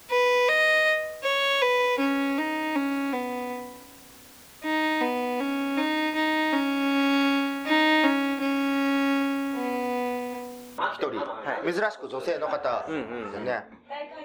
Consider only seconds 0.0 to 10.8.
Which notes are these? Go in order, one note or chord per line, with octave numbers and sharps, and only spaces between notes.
B4
D#5
C#5
B4
C#4
D#4
C#4
B3
D#4
B3
C#4
D#4
D#4
C#4
D#4
C#4
C#4
B3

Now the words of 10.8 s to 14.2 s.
一人、はい。珍しく女性の方でね、